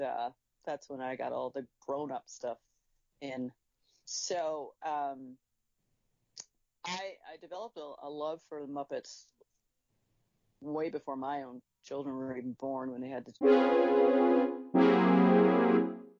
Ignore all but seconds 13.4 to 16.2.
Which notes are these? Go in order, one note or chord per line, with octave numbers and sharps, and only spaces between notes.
C4 C#4 F4 G#4 B4
F#3 A#3 C4 E4 G4 G#4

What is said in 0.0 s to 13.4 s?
uh, that's when I got all the grown up stuff in. So um, I, I developed a, a love for the Muppets way before my own children were even born when they had the